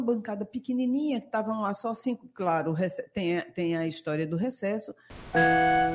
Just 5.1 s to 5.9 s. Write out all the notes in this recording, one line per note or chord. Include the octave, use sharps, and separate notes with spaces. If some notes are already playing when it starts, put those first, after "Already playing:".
E3 F5 F#5 G#6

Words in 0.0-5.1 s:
a bancada pequenininha, que estavam lá só cinco, claro, tem, tem a história do recesso,